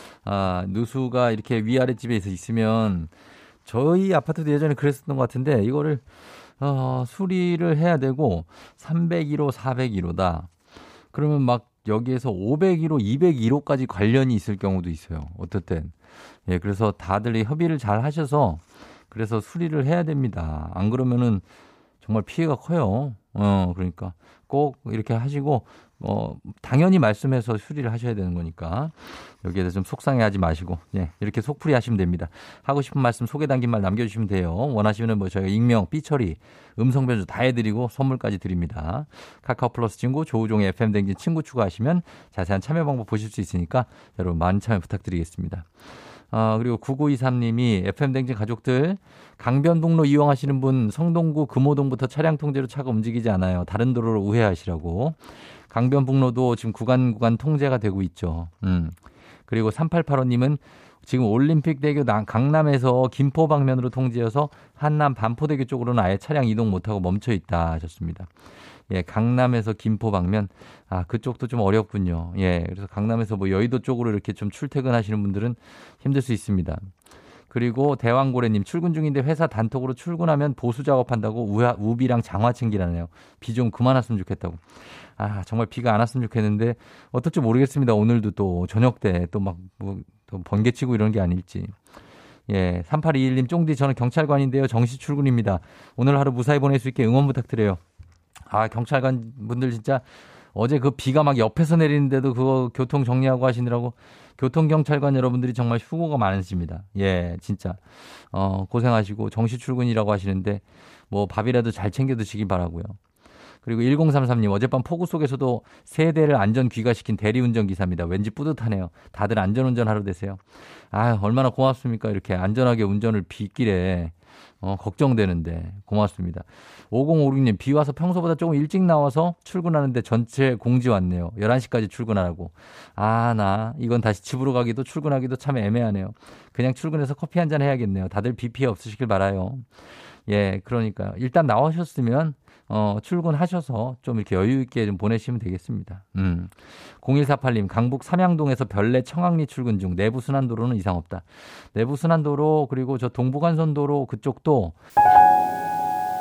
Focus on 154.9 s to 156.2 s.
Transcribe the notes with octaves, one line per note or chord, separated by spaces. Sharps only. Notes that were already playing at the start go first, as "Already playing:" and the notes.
G#5
F#5
G#5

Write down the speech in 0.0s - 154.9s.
아, 누수가 이렇게 위아래 집에 있으면 저희 아파트도 예전에 그랬었던 것 같은데 이거를 어, 수리를 해야 되고 301호, 401호다. 그러면 막 여기에서 501호, 201호까지 관련이 있을 경우도 있어요. 어떨 땐. 예, 그래서 다들 협의를 잘 하셔서 그래서 수리를 해야 됩니다. 안 그러면은 정말 피해가 커요. 어, 그러니까 꼭 이렇게 하시고 어, 당연히 말씀해서 수리를 하셔야 되는 거니까 여기에 대해서 좀 속상해하지 마시고 예, 이렇게 속풀이 하시면 됩니다. 하고 싶은 말씀 소개 담긴 말 남겨주시면 돼요. 원하시면 뭐 저희가 익명, 삐처리, 음성 변조 다 해드리고 선물까지 드립니다. 카카오 플러스 친구 조우종의 FM 댕진 친구 추가하시면 자세한 참여 방법 보실 수 있으니까 여러분 많은 참여 부탁드리겠습니다. 아, 그리고 9923님이 FM댕진 가족들 강변북로 이용하시는 분 성동구 금호동부터 차량 통제로 차가 움직이지 않아요. 다른 도로로 우회하시라고. 강변북로도 지금 구간 구간 통제가 되고 있죠. 음. 그리고 3885님은 지금 올림픽 대교 강남에서 김포 방면으로 통제여서 한남 반포대교 쪽으로는 아예 차량 이동 못하고 멈춰 있다 하셨습니다. 예, 강남에서 김포 방면, 아, 그쪽도 좀 어렵군요. 예, 그래서 강남에서 뭐 여의도 쪽으로 이렇게 좀 출퇴근하시는 분들은 힘들 수 있습니다. 그리고 대왕고래님 출근 중인데 회사 단톡으로 출근하면 보수 작업한다고 우하, 우비랑 장화 챙기라네요. 비 좀 그만 왔으면 좋겠다고. 아, 정말 비가 안 왔으면 좋겠는데 어떨지 모르겠습니다. 오늘도 또 저녁 때 또 막 뭐 또 번개치고 이런 게 아닐지. 예, 3821님 쫑디 저는 경찰관인데요. 정시 출근입니다. 오늘 하루 무사히 보낼 수 있게 응원 부탁드려요. 아, 경찰관 분들 진짜 어제 그 비가 막 옆에서 내리는데도 그거 교통 정리하고 하시느라고 교통경찰관 여러분들이 정말 수고가 많으십니다. 예, 진짜. 어, 고생하시고 정시 출근이라고 하시는데 뭐 밥이라도 잘 챙겨 드시기 바라고요. 그리고 1033님 어젯밤 폭우 속에서도 세대를 안전 귀가시킨 대리운전 기사입니다. 왠지 뿌듯하네요. 다들 안전운전 하루 되세요. 아, 얼마나 고맙습니까? 이렇게 안전하게 운전을 빗길에 어, 걱정되는데 고맙습니다. 5056님 비 와서 평소보다 조금 일찍 나와서 출근하는데 전체 공지 왔네요. 11시까지 출근하라고. 아, 나 이건 다시 집으로 가기도 출근하기도 참 애매하네요. 그냥 출근해서 커피 한 잔 해야겠네요. 다들 비 피해 없으시길 바라요. 예, 그러니까 일단 나오셨으면 어, 출근하셔서 좀 이렇게 여유 있게 좀 보내시면 되겠습니다. 음. 0148님, 강북 삼양동에서 별내 청학리 출근 중 내부 순환도로는 이상 없다. 내부 순환도로 그리고 저 동부간선도로 그쪽도